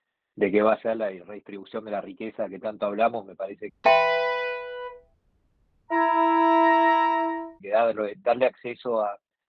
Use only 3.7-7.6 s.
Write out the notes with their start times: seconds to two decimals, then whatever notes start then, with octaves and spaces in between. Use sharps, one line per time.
3.86 B4 E5 G5 C6
5.91 E4 A#5